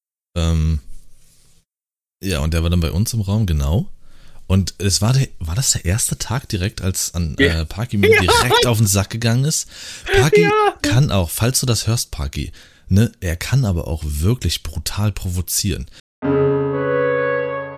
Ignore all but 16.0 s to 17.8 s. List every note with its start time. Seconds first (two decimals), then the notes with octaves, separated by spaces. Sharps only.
16.22 F2 C#3
16.73 B4 C#5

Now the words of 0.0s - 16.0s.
Ähm, ja, und der war dann bei uns im Raum, genau. Und es war der, war das der erste Tag direkt, als an Ja. äh, Parky mir direkt auf den Sack gegangen ist? Parky Ja. kann auch, falls du das hörst, Parky, ne, er kann aber auch wirklich brutal provozieren.